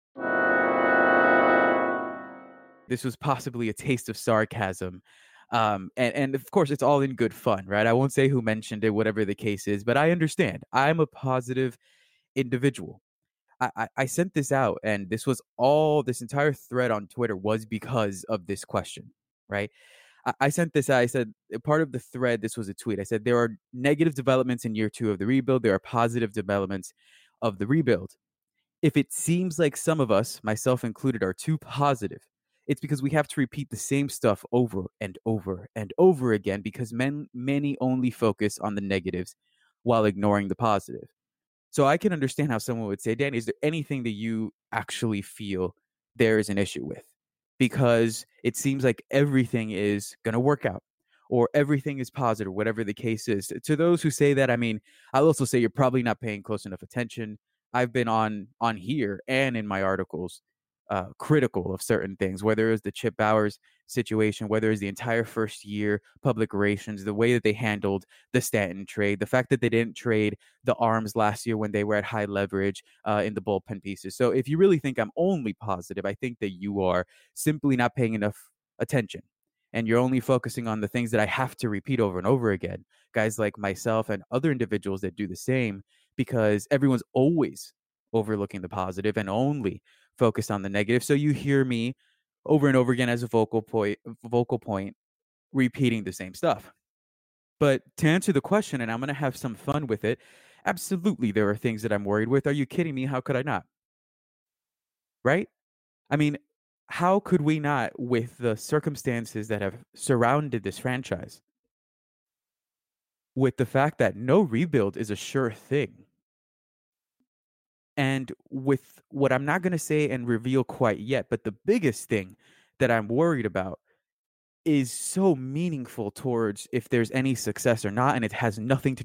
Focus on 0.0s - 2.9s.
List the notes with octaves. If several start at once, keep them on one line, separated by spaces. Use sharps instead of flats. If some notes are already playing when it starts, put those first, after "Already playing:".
G1 A#2 C4 D#4 E4 F#4